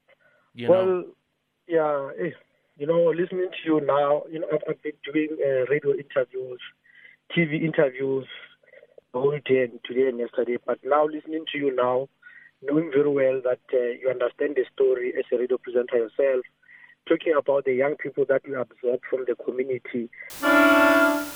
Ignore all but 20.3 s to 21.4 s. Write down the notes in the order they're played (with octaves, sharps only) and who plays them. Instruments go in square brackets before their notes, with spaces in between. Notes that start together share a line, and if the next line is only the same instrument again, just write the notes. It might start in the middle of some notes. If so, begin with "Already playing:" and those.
[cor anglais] C#4 [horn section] D4 E4 [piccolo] F6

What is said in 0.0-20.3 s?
You well know, yeah eh, you know listening to you now you know i've, I've been doing uh, radio interviews tv interviews the whole day and today and yesterday but now listening to you now knowing very well that uh, you understand the story as a radio presenter yourself talking about the young people that you absorb from the community